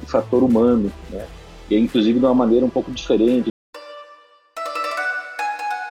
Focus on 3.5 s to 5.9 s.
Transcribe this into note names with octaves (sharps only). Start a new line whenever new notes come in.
D5
E5
D5
E5
D5
E5
F#5
G#5
G#5
F#5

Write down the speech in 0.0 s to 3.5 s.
fator humano. Né? E inclusive de uma maneira um pouco diferente